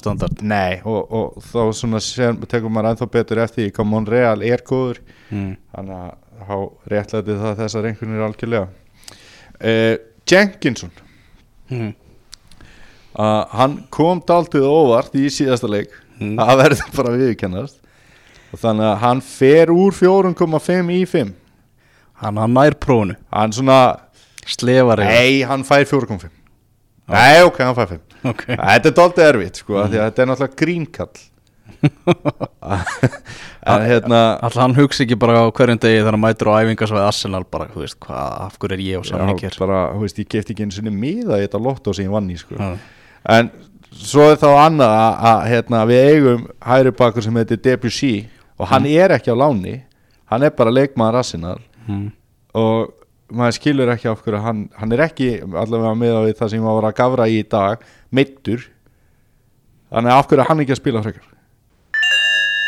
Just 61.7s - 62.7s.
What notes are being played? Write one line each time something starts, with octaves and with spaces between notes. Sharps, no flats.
A6
F7
G#6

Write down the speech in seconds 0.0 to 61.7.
standard. Nei og, og þá svona sem, tekur maður ennþá betur eftir hvað Monreal er góður. Mm. þannig að há réttlæti það þessar einhvernir algjörlega. Uh, Jenkinson. Mm. uh, hann kom dáltið óvart í síðasta leik. Mm. það verður bara viðkennast og þannig að hann fer úr 4,5 í 5 Hann hann nær prófunu hann svona, Slefari nei hann fær 4,5 nei ok, hann fær 5 Ok. Þetta er dáltið erfitt sko, mm. að þetta er náttúrulega grínkall. En hérna Alltaf hann hugsi ekki bara á hverjum degi þegar hann mætir á æfingasvæði Arsenal bara, þú veist, hvað, af hverju er ég já, hér? bara, þú veist, ég gefti ekki einu sinni miða í þetta lotto sem ég vann í sko. Já. en svo er þá annað að, að hérna, við eigum hægri bakur sem heitir Debussy og hann er ekki á láni. Hann er bara leikmaður Arsenal. Mm. og maður skilur ekki af hverju hann, hann er ekki allavega með á það sem ég var að gafra í í dag meittur þannig að af hverju er hann ekki að spila frekar?